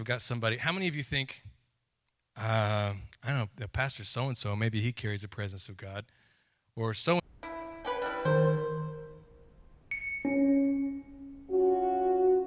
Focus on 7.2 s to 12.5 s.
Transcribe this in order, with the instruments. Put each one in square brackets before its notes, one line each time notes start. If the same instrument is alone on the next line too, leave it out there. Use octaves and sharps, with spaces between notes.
[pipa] E4
C#4 G4 B4
G3 E4
[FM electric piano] D#3 A#4 [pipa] C5
[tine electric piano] C#7
C#4
[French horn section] C#4 F4 F#4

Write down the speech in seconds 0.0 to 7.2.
got somebody. How many of you think, uh, I don't know, the pastor so and so, maybe he carries the presence of God, or so